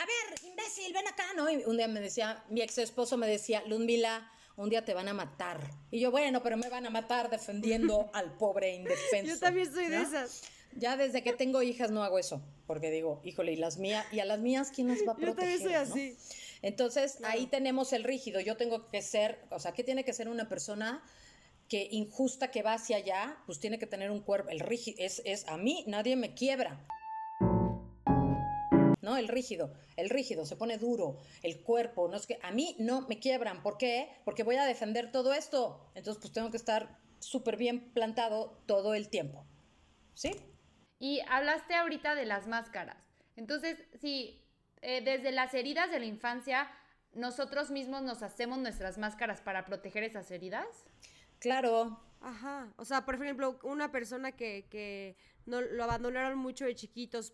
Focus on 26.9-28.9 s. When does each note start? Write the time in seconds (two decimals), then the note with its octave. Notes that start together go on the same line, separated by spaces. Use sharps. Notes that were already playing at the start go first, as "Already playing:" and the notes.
Already playing: A5
27.40 A#1 A2 F#3
28.07 F1 F2 C#3 G#5
28.72 C#3 E3 G3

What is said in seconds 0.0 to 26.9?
A ver, imbécil, ven acá, ¿no? Y un día me decía, mi ex esposo me decía, Ludmila, un día te van a matar. Y yo, bueno, pero me van a matar defendiendo al pobre indefenso. Yo también soy ¿no? de esas. Ya desde que tengo hijas no hago eso, porque digo, híjole, y las mías, y a las mías, ¿quién las va a proteger? Yo también soy así. ¿no? Entonces, claro. ahí tenemos el rígido. Yo tengo que ser, o sea, ¿qué tiene que ser una persona que injusta que va hacia allá? Pues tiene que tener un cuerpo, el rígido, es, es a mí nadie me quiebra,